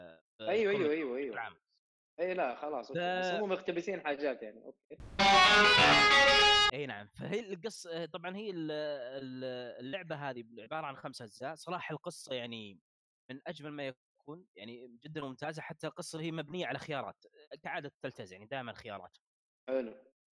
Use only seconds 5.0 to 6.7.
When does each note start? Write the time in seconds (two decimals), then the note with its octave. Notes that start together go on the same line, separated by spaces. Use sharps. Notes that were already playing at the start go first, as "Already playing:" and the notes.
5.20 G3
5.33 F#4
5.45 G#3
5.65 B4
5.78 D2
5.92 G#4
6.11 C#4
6.28 G#4
6.39 G#4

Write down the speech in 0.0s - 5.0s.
أيوه أيوه أيوه بشكل أيوه. عام. إي لا خلاص ف- بس هم مقتبسين حاجات يعني okay.